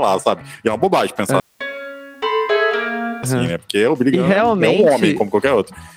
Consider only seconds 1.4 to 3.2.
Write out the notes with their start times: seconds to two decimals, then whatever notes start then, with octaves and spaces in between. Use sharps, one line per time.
1.61 C#4
2.22 A4 B5 C6 G6
2.49 G#4 A4 E5 G#5
2.71 A#3 F5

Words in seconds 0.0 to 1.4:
lá, sabe? E é uma bobagem pensar Aham.